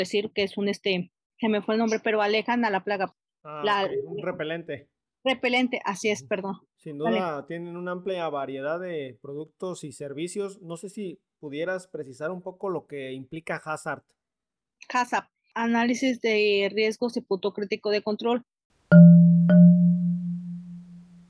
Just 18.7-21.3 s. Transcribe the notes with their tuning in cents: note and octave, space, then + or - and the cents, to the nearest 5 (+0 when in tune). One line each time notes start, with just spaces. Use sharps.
F3 -40
F3 +5